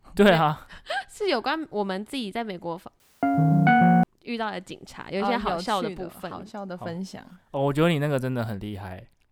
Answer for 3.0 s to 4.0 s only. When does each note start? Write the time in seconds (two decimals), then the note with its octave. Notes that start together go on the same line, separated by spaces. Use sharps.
3.23 C#4 F5
3.38 D#3
3.52 F#3
3.67 A#3 F#5
3.81 F3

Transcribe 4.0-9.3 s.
遇到的警察，有一些哦好笑的部分，好笑的分享。哦，我觉得你那个真的很厉害，